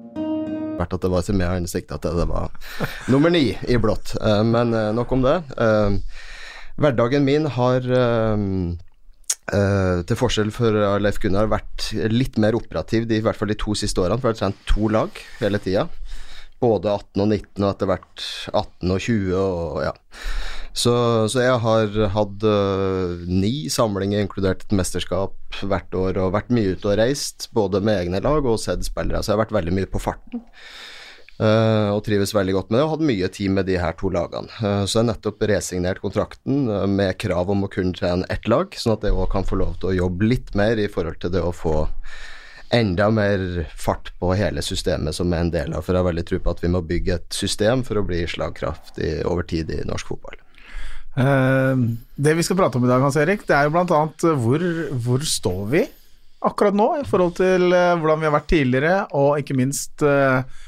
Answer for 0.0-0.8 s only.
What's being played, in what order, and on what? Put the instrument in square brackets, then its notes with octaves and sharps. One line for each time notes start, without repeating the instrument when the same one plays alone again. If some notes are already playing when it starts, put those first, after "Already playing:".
Already playing: [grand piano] A#2
[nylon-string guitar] D#4
D#4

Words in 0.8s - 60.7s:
hvert at det var med han sikta at det var nummer ni i blått. Uh, men uh, nok om det. hverdagen min har til forskjell for Leif Gunnar vært litt mer operativ de, i hvert fall de to siste årene, for jeg har trent to lag hele tida både 18 og 19, og etter hvert 18 og 20. Og, ja. Så, så, jeg har hatt uh, ni samlinger, inkludert et mesterskap, hvert år, og vært mye ute og reist, både med egne lag og sett spillere. Så jeg har vært veldig mye på farten. Uh, og trives veldig godt med det, og hatt mye tid med de her to lagene. Uh, så jeg har nettopp resignert kontrakten uh, med krav om å kunne trene ett lag, sånn at jeg òg kan få lov til å jobbe litt mer i forhold til det å få enda mer fart på hele systemet som er en del av. For jeg har veldig tro på at vi må bygge et system for å bli slagkraftig over tid i norsk fotball. Uh, det vi skal prate om i dag, Hans Erik, det er jo bl.a. Hvor, hvor står vi akkurat nå i forhold til uh, hvordan vi har vært tidligere, og ikke minst uh,